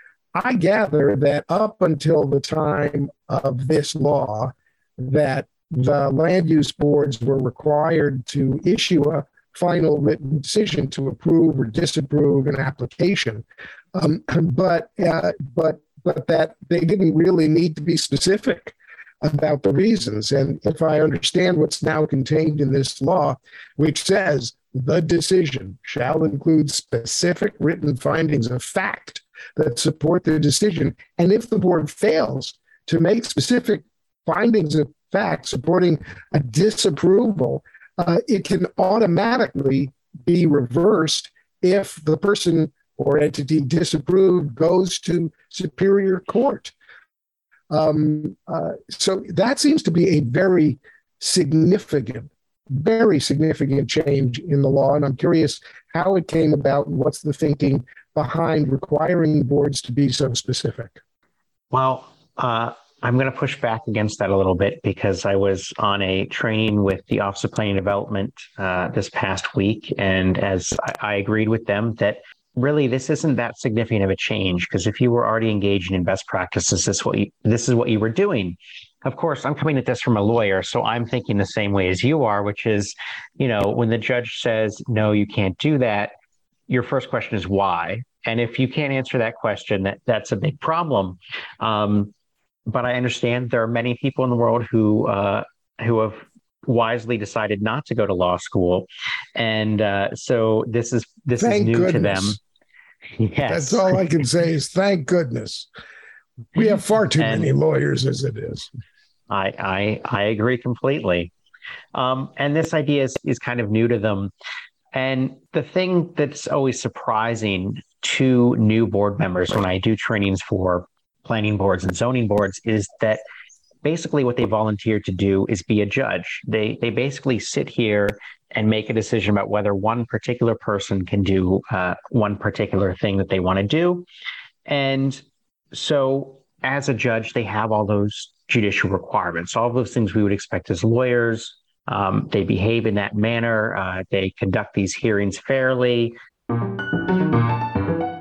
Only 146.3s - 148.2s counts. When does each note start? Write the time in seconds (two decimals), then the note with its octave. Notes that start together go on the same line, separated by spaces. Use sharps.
146.49 A#2
146.62 G3
146.79 F#6
146.93 A1
147.08 F#3
147.20 D#3
147.33 A#2
147.49 A5
147.61 A5
147.75 G2
147.88 E3
148.01 F#5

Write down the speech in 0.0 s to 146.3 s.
I gather that up until the time of this law, that the land use boards were required to issue a final written decision to approve or disapprove an application. Um, but uh, but but that they didn't really need to be specific about the reasons. And if I understand what's now contained in this law, which says the decision shall include specific written findings of fact that support the decision, and if the board fails to make specific findings of fact supporting a disapproval, uh, it can automatically be reversed if the person or entity disapproved goes to superior court. Um, uh, so that seems to be a very significant, very significant change in the law. And I'm curious how it came about and what's the thinking behind requiring boards to be so specific. Well, uh, I'm going to push back against that a little bit because I was on a training with the Office of Planning Development uh, this past week, and as I, I agreed with them that really this isn't that significant of a change because if you were already engaging in best practices, this what you, this is what you were doing. Of course, I'm coming at this from a lawyer, so I'm thinking the same way as you are, which is, you know, when the judge says no, you can't do that. Your first question is why, and if you can't answer that question, that that's a big problem. Um, but I understand there are many people in the world who uh, who have wisely decided not to go to law school, and uh, so this is this thank is new goodness. to them. Yes, that's all I can say is thank goodness. We have far too and many lawyers as it is. I I, I agree completely. Um, and this idea is, is kind of new to them. And the thing that's always surprising to new board members when I do trainings for planning boards and zoning boards is that basically what they volunteer to do is be a judge. They they basically sit here and make a decision about whether one particular person can do uh, one particular thing that they want to do. And so, as a judge, they have all those judicial requirements, all those things we would expect as lawyers. Um, they behave in that manner. Uh, they conduct these hearings fairly.